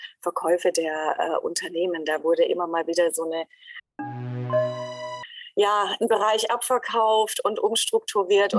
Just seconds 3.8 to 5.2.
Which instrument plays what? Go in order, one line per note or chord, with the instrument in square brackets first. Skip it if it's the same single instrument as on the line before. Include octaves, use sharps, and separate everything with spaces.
[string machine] B2 [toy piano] D4
[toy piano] D#5 C6 [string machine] B5